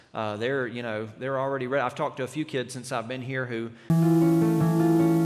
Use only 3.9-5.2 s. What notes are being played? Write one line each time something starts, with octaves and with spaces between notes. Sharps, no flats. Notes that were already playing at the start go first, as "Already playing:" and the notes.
Already playing: E3
F4
C#4
A3
E3
F4
C#4